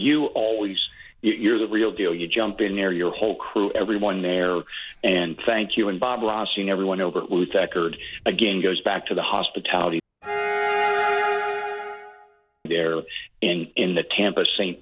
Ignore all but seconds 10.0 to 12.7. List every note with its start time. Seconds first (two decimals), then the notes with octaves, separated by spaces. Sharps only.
10.25 G#4 D#5 F5 F#5 G#5